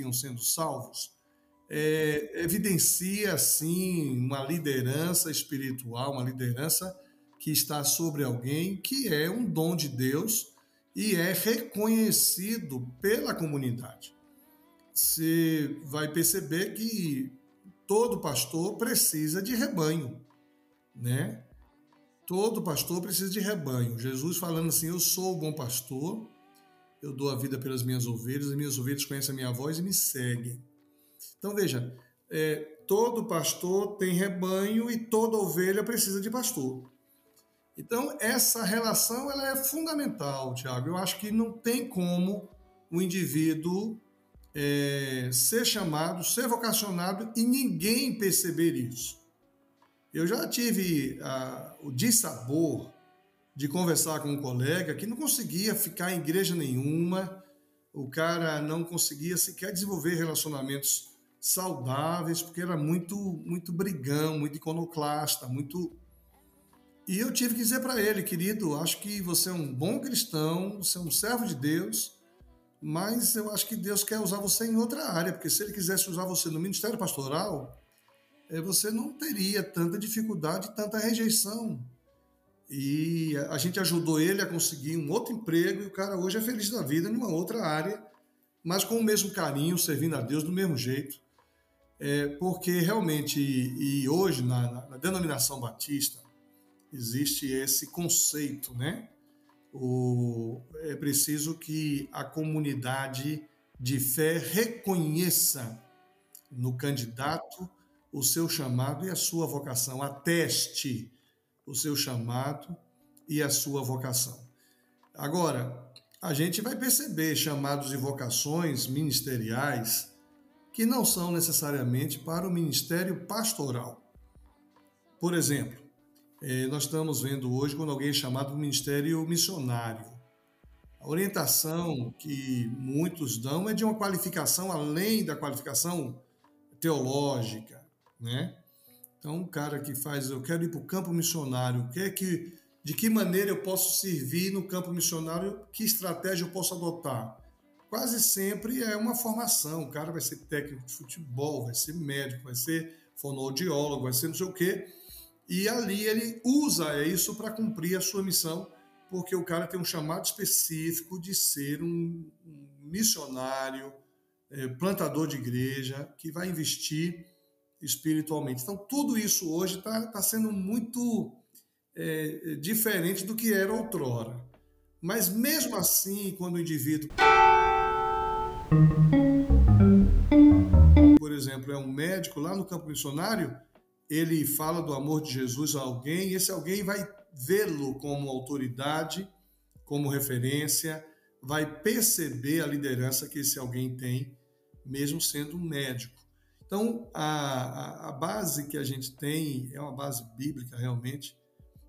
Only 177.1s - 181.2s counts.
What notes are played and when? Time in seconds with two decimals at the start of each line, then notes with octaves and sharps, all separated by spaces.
177.18 F#4 G4 A4 G5
178.72 D#3
178.91 D#3
179.13 C#4
179.50 C2
179.68 G#2
179.80 G3
180.01 D#1
180.32 D4
180.51 F#2
180.73 D#2
180.97 D4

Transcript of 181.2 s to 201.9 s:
por exemplo, é um médico lá no campo missionário, ele fala do amor de Jesus a alguém, e esse alguém vai vê-lo como autoridade, como referência, vai perceber a liderança que esse alguém tem, mesmo sendo um médico. Então, a, a, a base que a gente tem é uma base bíblica realmente,